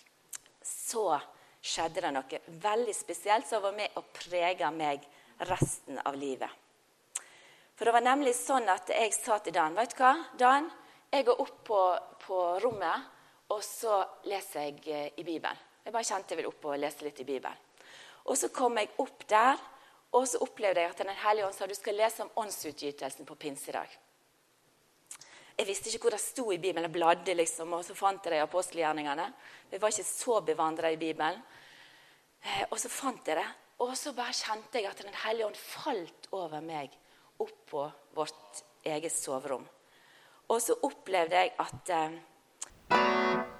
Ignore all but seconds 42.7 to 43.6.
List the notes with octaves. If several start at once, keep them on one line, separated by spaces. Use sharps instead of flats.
F#3 A3 B3 B4 D5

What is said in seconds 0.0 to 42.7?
så skjedde det noe veldig spesielt som var med å prege meg resten av livet. For det var nemlig sånn at jeg sa til Dan vet du hva, Dan, jeg går opp på, på rommet, og så leser jeg eh, i Bibelen. Jeg bare kjente jeg ville opp og lese litt i Bibelen. Og så kom jeg opp der, og så opplevde jeg at Den hellige ånd sa du skal lese om åndsutgytelsen på pinsedag. Jeg visste ikke hvor det sto i Bibelen. Jeg bladde, liksom, og så fant jeg det i apostelgjerningene. Jeg var ikke så bevandra i Bibelen. Eh, og så fant jeg det, og så bare kjente jeg at Den hellige ånd falt over meg opp på vårt eget soverom. Og så opplevde jeg at, eh,